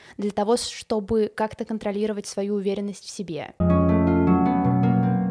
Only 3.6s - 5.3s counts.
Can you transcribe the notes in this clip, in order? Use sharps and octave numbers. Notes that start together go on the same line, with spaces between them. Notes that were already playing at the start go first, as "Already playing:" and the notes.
Already playing: F2 G#3
C#4
A3
F4
F#3
B3
B2
A#3
C4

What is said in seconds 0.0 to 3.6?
для того, чтобы как-то контролировать свою уверенность в себе.